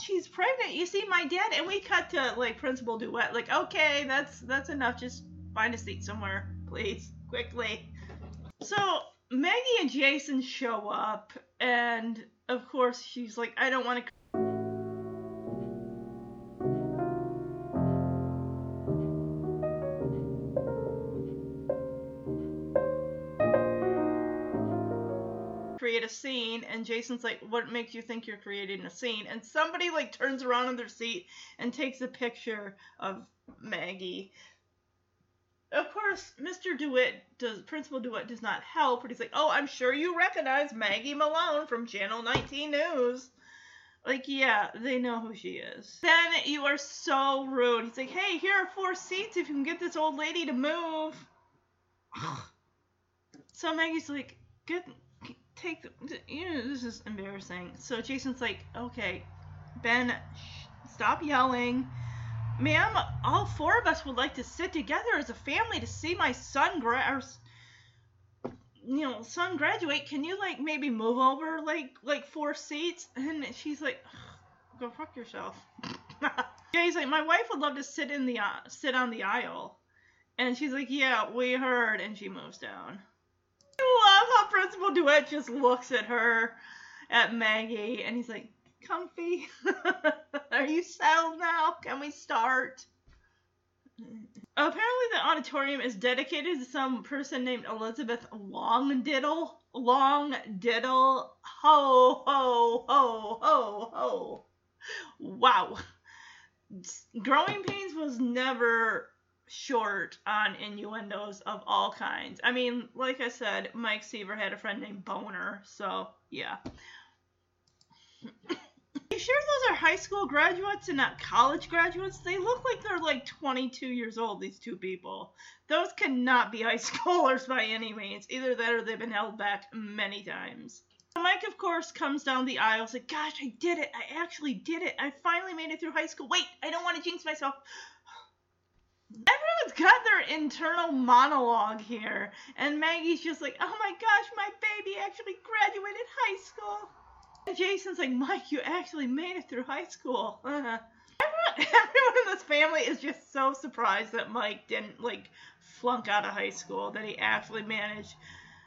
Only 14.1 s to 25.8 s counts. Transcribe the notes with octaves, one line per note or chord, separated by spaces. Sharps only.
A1 A2 F#4
C2 A#2
C#2 C3 D#3 F#4
D#4
D#4
F4
F1 F2 C3
D#2 D#3
F#4
D#5
C#5
F1 D#2 C#3 A#4
C5
A#4
A4
A#4
D#2 C#3
C5
D#2 D#3
C5
C#5
A#1 A#2 D#5
C5
F#4
D#4
A1 A2 D#4
F4
A#4
C#5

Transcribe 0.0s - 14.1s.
She's pregnant. You see, my dad. And we cut to like Principal DeWitt. Like, okay, that's that's enough. Just Find a seat somewhere, please, quickly. So Maggie and Jason show up, and of course she's like, I don't want to